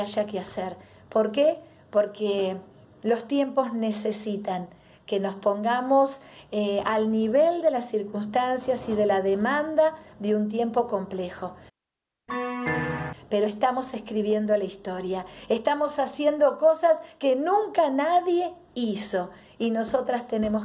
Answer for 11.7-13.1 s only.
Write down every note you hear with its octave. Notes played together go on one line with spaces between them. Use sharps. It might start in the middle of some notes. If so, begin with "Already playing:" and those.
B3 C#6 A6
F#1 E2 D#3 A6 C7